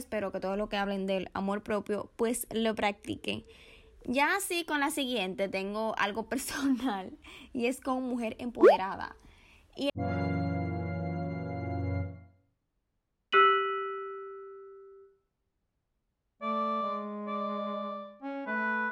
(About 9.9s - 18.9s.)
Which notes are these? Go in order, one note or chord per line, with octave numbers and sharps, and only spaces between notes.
F#2 A#2 E3 C#4 F5 C7
G4 E6 F#6 B6 D#7 F#7
A3 D5
G#3
D5
C#4
A3 B4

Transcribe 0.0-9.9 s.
espero que todo lo que hablen del amor propio, pues lo practiquen. Ya así con la siguiente tengo algo personal y es con mujer empoderada. Y